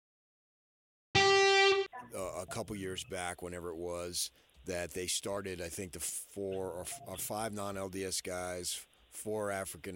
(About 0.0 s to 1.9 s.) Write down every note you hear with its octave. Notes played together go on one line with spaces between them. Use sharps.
G4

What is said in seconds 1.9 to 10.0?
uh, a couple years back, whenever it was, that they started, I think, the four or, or five non LDS guys, four African